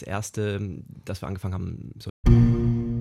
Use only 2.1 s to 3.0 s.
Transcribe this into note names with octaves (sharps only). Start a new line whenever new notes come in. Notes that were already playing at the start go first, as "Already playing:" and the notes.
A#2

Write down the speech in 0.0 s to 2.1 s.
erste, dass wir angefangen haben, so